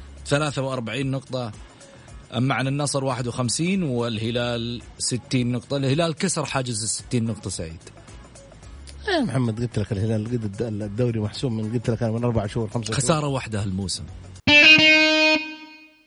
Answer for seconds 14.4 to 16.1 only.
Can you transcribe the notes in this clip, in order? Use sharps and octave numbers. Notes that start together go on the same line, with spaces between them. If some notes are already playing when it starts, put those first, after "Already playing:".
D4
D#4
D#4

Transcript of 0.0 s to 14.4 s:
43 نقطة. عن النصر 51 والهلال 60 نقطة. الهلال كسر حاجز ال 60 نقطة سعيد. يا محمد قلت لك الهلال قد الدوري محسوم من قلت لك أنا من أربع شهور خمسة خسارة شهور. واحدة هالموسم.